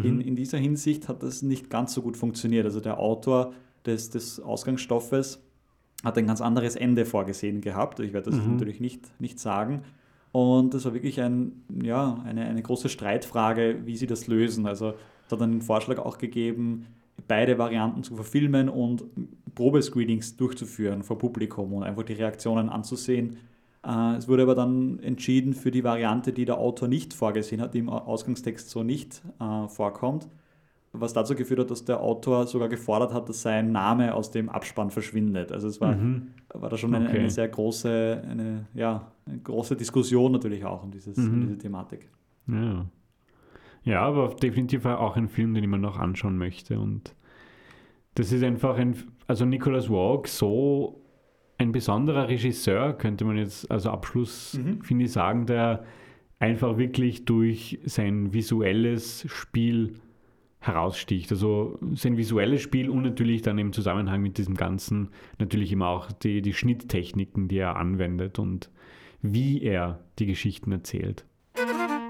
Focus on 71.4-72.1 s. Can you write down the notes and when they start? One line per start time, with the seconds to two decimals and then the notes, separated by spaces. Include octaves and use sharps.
71.56 A#3 B4
71.67 B4
71.73 D#4
71.78 F4
71.88 D4